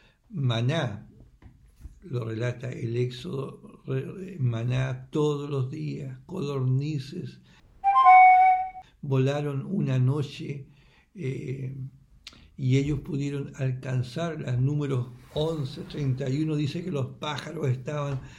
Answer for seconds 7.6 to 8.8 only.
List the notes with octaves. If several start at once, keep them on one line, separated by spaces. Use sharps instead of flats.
G5
C6
F#5